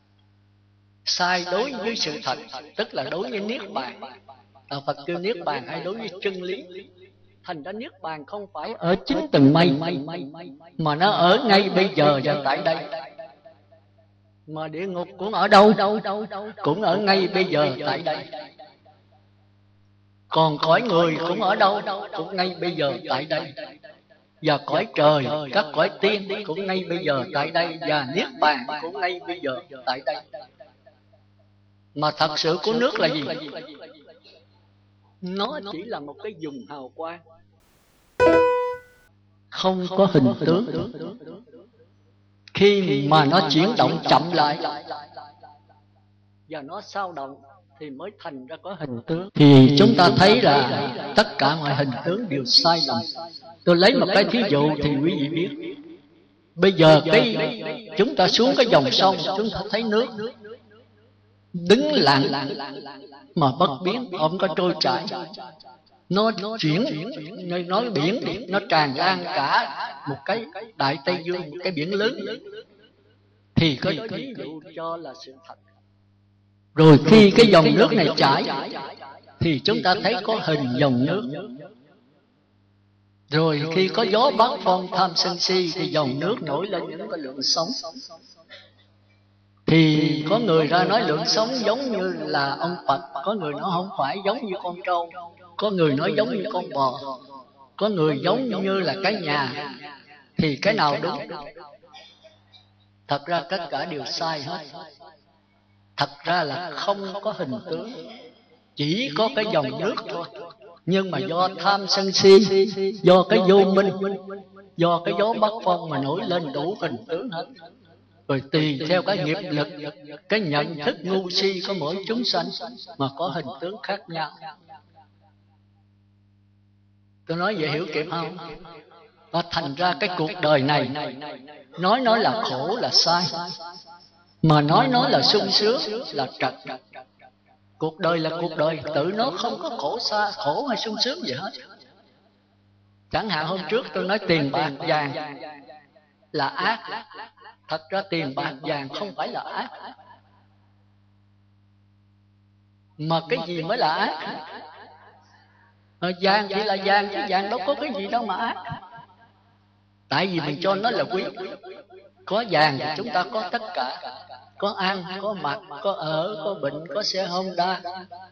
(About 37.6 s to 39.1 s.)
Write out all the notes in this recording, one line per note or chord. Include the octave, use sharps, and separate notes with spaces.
B4
E4
B4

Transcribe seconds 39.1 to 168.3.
Không có hình tướng. Khi mà nó chuyển động chậm lại và nó sao động thì mới thành ra có hình tướng thì chúng ta thấy là tất cả mọi hình tướng đều sai lầm tôi lấy một cái thí dụ thì quý vị biết bây giờ cái chúng ta xuống cái dòng sông chúng ta thấy nước đứng lặng mà bất biến không có trôi chảy nó chuyển nói biển nó tràn lan cả một cái đại tây dương một cái biển lớn thì có thí dụ cho là sự thật rồi khi cái dòng nước này chảy thì chúng ta thấy có hình dòng nước. rồi khi có gió bắc phong tham sân si thì dòng nước nổi lên những cái lượng sống. thì có người ra nói lượng sống giống như là ông Phật có người nói không phải giống như con trâu có người nói giống như con bò có người giống như là cái nhà. thì cái nào đúng? Thật ra tất cả đều sai hết thật ra là không có hình tướng. Chỉ có cái dòng nước thôi. Nhưng mà do tham sân si, do cái vô minh, do cái gió bắc phong mà nổi lên đủ hình tướng hết. Rồi tùy theo cái nghiệp lực, cái nhận thức ngu si của mỗi chúng sanh mà có hình tướng khác nhau. Tôi nói vậy hiểu kịp không? Và thành ra cái cuộc đời này, nói nói là khổ là sai mà nói nói là sung sướng là trật. Cuộc đời là cuộc đời tự nó không có khổ xa khổ hay sung sướng gì hết. Chẳng hạn hôm trước tôi nói tiền bạc vàng là ác. Thật ra tiền bạc vàng không phải là ác. Mà cái gì mới là ác? À, vàng chỉ là vàng chứ vàng đâu có cái gì đâu mà ác. Tại vì mình cho nó là quý có vàng thì chúng ta có tất cả. có ăn có mặc có ở có bệnh có xe honda.